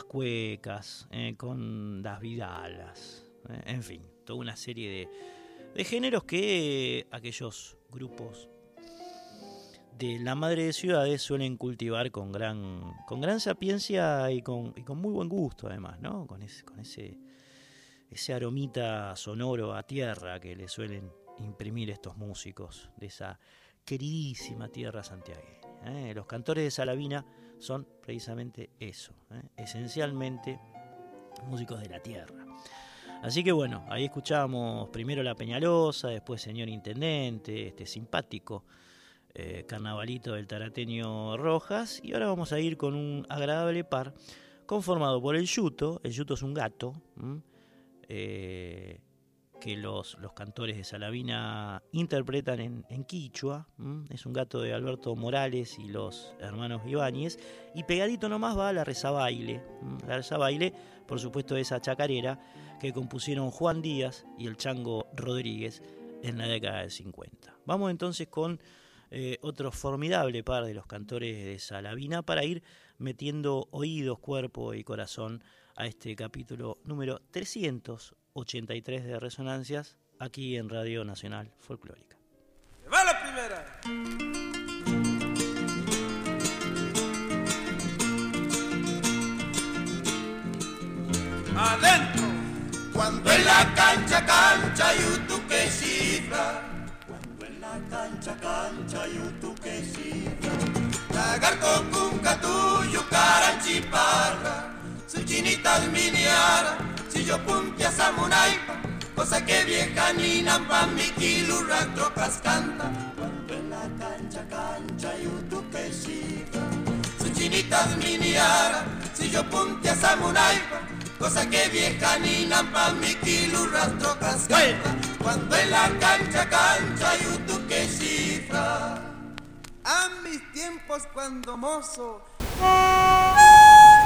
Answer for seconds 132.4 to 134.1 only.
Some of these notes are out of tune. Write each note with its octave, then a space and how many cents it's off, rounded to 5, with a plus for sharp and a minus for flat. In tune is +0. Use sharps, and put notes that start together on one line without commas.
F#4 +20
G#5 +30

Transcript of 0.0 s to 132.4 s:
cuecas, eh, con las vidalas, eh, en fin, toda una serie de, géneros que aquellos grupos de la madre de ciudades suelen cultivar con gran, con gran sapiencia y con, con muy buen gusto además, ¿no? Con ese, con ese, ese aromita sonoro a tierra que le suelen imprimir estos músicos de esa queridísima tierra santiagueña. ¿eh? Los cantores de Salavina son precisamente eso, ¿eh? esencialmente músicos de la tierra. Así que bueno, ahí escuchábamos primero La Peñalosa, después Señor Intendente, este simpático eh, carnavalito del tarateño Rojas, y ahora vamos a ir con un agradable par conformado por el yuto, el yuto es un gato, que los, los cantores de Salavina interpretan en, en quichua. Es un gato de Alberto Morales y los hermanos Ibáñez. Y pegadito nomás va la rezabaile. La rezabaile, por supuesto, esa chacarera que compusieron Juan Díaz y el Chango Rodríguez en la década del 50. Vamos entonces con eh, otro formidable par de los cantores de Salavina para ir metiendo oídos, cuerpo y corazón a este capítulo número 300 83 de resonancias aquí en Radio Nacional Folclórica. ¡Va la primera! ¡Adentro! Cuando en la cancha, cancha, YouTube que cifra. Cuando en la cancha, cancha, YouTube que cifra. Lagarto, cunca, tuyo, caranchiparra. Su chinita miniara yo puntia samunaipa, cosa que vieja ni nampa mi kilurra trocas canta. Cuando en la cancha, cancha y que siga, su chinita miniara, si yo puntia samunaipa, cosa que vieja ni nampa mi kilurra trocas canta. Cuando en la cancha, cancha y que cifra. A mis tiempos cuando mozo,